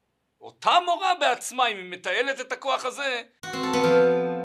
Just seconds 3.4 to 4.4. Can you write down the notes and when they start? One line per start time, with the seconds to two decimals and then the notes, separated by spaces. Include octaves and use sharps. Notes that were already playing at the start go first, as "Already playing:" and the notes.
3.43 F#4
3.53 C4
3.63 A4
3.73 B3
3.83 F3